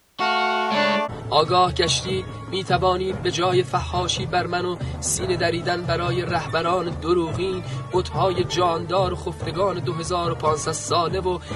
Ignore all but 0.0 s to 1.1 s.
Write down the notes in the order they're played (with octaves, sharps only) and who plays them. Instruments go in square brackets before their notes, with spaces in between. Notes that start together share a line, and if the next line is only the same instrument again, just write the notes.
[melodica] A3 [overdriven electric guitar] F#4 [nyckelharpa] F5
[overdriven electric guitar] G#3 C#5 [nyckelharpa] D4 D5